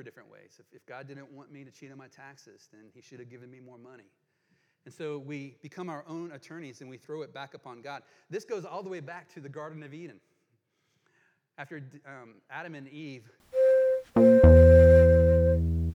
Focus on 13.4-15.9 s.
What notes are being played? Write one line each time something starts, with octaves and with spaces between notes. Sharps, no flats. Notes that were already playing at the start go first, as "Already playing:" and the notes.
C5
A#2 C5
E2